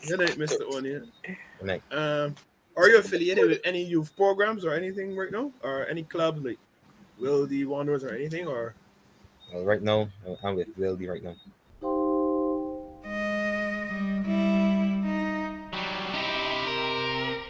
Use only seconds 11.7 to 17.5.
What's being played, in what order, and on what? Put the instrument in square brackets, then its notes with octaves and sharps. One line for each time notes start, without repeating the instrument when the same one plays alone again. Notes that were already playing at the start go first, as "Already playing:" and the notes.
[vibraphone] D#4 G4 C5 F5 G5 C6
[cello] G#3 D#5
G3
G3 E4
D#4
[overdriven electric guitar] F#3 G3
[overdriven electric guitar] C3 G4 [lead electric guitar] D#4 E4
[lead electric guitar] A#4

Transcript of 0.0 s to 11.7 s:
Good night, Mr. Onion. Good night. Um, are you affiliated with any youth programs or anything right now, or any club like Wildey Wanderers or anything, or? Well, right now, I'm with Wildey right now.